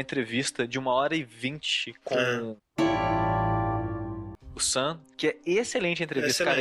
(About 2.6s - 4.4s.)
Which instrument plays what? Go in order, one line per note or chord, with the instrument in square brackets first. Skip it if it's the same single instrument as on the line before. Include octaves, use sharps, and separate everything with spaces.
[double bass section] A1 G2 [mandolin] D4 C#5 [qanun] E4 [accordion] F4 G4 D5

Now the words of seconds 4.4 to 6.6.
o Sam, que é excelente a entrevista, cara.